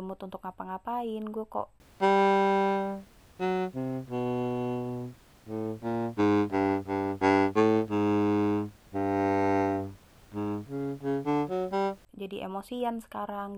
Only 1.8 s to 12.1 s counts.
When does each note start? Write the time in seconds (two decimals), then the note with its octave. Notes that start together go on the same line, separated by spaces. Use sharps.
2.02 G3
3.40 F#3
3.75 C3
4.10 B2
5.48 A2
5.83 A#2
6.18 G#2
6.52 G2
6.87 G2
7.21 G2
7.56 A2
7.90 G#2
8.94 G2
10.34 G#2
10.68 C#3
11.03 C#3
11.26 D3
11.49 F#3
11.72 G3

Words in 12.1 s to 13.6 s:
jadi emosian sekarang